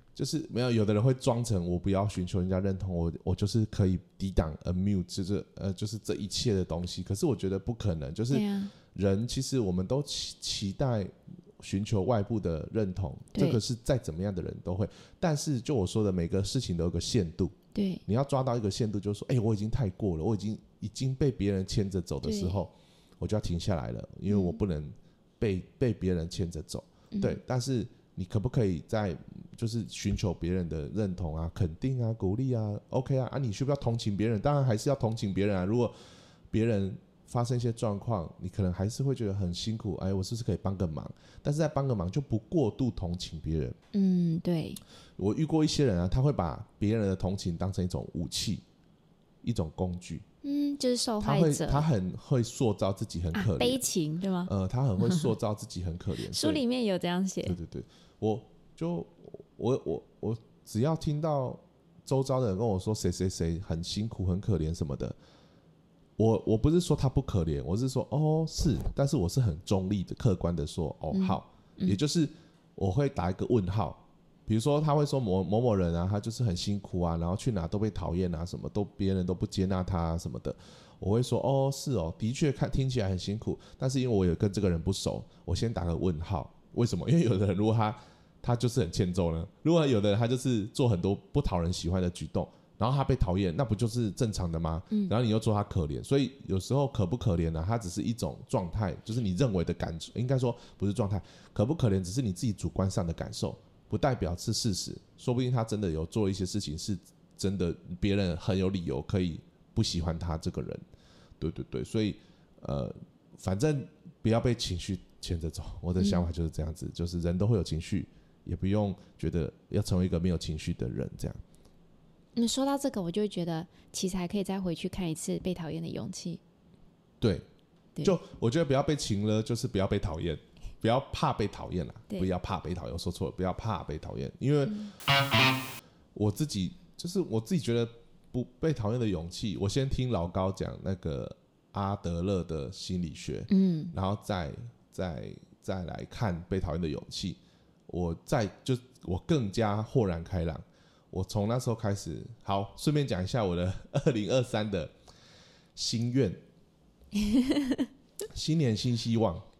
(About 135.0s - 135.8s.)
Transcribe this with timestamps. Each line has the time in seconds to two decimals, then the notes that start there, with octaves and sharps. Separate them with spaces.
135.09 C#3
135.33 A2
135.38 C3